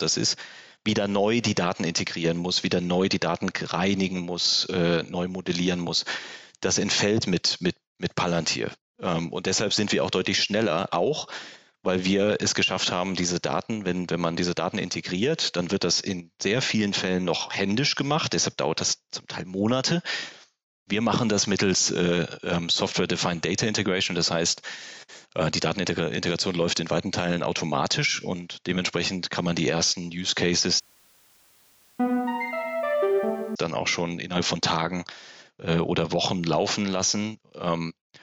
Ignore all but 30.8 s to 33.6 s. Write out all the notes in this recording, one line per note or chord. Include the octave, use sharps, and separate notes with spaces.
B3
A#5
C7
E5
D5
G4
A3